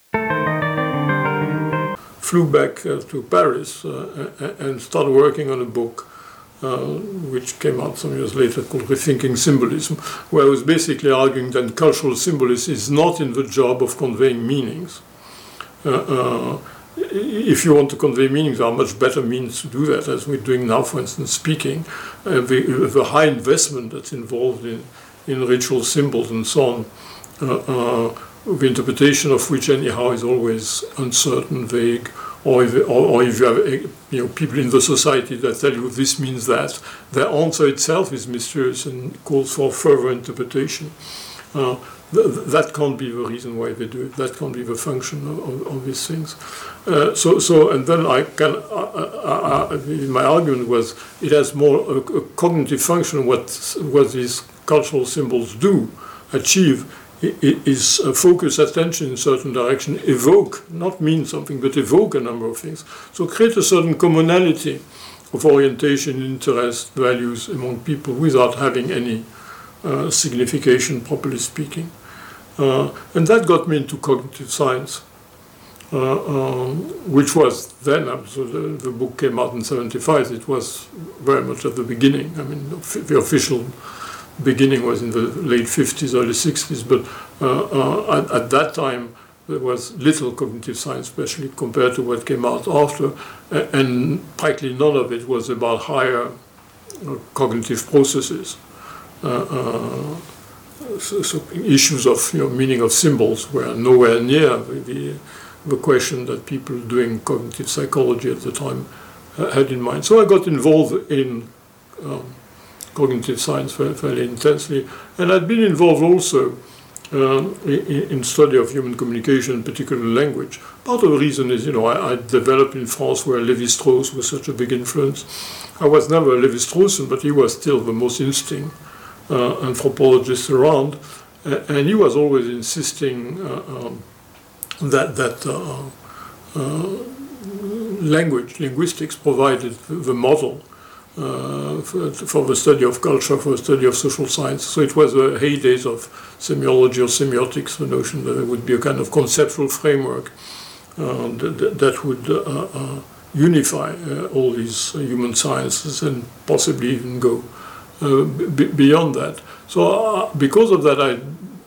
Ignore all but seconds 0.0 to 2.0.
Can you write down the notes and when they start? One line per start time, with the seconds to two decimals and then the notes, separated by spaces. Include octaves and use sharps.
0.14 A3 A4
0.30 D#3 C5
0.46 D#3 D#5
0.62 D#3 D5
0.78 C4 D5
0.93 D3
1.09 G3 C5
1.25 D3 A#4
1.41 D#3
1.56 G3
1.72 D#3 C5